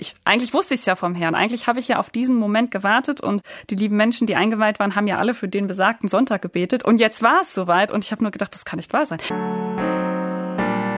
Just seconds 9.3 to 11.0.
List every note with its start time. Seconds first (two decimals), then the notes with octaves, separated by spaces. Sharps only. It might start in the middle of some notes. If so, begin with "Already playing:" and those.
Already playing: D3 F#3 A3
9.78 F#3 C4 D#4
10.58 A#2 G3 D4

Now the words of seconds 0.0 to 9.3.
Ich, eigentlich wusste ich es ja vom Herrn. Eigentlich habe ich ja auf diesen Moment gewartet und die lieben Menschen, die eingeweiht waren, haben ja alle für den besagten Sonntag gebetet. Und jetzt war es soweit und ich habe nur gedacht, das kann nicht wahr sein.